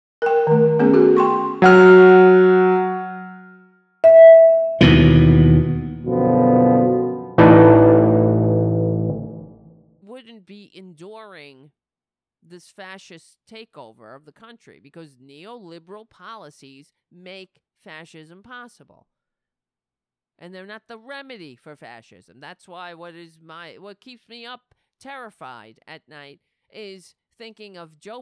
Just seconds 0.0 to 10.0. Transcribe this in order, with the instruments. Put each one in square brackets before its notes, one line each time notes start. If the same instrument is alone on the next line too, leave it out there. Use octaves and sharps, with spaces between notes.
[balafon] A#4 G5
D#3 A3
A3 B3 C#4 G#4
F#4 G#4 A4
G5 C6 C#6
[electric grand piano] F#3 F#5 F6
[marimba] E5
[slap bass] D#2 B2 E3
[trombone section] C2 F#2 B2 D3 F3 B3
[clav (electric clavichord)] A1 E3 D#4 B4 D5 A5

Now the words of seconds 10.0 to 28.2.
wouldn't be enduring this fascist takeover of the country because neoliberal policies make fascism possible and they're not the remedy for fascism. That's why what is my what keeps me up terrified at night is thinking of Joe